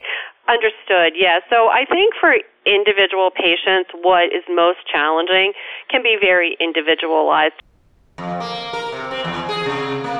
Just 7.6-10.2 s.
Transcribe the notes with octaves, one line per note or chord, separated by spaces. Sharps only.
F2
A#3
A#4
C3
C4
E2
G#4
C3
A#3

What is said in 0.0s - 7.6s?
Understood. Yeah. So I think for individual patients, what is most challenging can be very individualized.